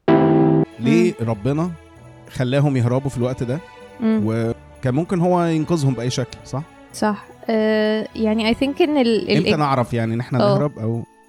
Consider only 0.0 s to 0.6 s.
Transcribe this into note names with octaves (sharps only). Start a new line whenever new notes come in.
D#3 A3 C4 E4 G4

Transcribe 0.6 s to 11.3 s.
ليه ربنا خلاهم يهربوا في الوقت ده؟ مم. وكان ممكن هو ينقذهم بأي شكل صح؟ صح. آه يعني اي ثينك إن ال إمتى نعرف يعني إن إحنا آه. نهرب أو